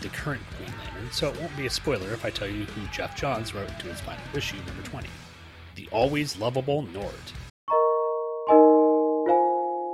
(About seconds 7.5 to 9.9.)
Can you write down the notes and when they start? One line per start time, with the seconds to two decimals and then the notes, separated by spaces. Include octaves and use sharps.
7.68 A#4 D#5 A#5 C#6
8.47 D#4 A#4 D#5 G#5 C6
9.26 F4 C5 F5 G#5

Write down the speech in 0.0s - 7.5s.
the current Green Lantern, so it won't be a spoiler if I tell you who Geoff Johns wrote to his final issue, number 20. The always lovable Nort.